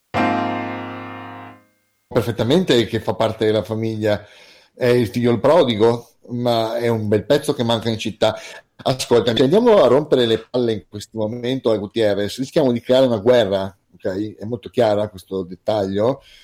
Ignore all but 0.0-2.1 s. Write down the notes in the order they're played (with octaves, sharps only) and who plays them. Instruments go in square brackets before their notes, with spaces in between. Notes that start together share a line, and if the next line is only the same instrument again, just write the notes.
[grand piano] G#2 F3 A#3 C4 D#4 F4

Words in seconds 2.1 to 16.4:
perfettamente che fa parte della famiglia, è il figlio il prodigo, ma è un bel pezzo che manca in città. Ascolta, andiamo a rompere le palle in questo momento a Gutierrez, rischiamo di creare una guerra, ok? È molto chiara questo dettaglio.